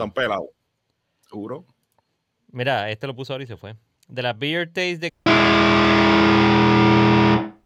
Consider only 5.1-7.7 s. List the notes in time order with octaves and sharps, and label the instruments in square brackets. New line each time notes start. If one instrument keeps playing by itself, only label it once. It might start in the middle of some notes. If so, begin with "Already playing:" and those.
[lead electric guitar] G#3 E4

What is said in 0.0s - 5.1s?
Están pelados. Seguro. Mira, este lo puso ahora y se fue. De las beer taste de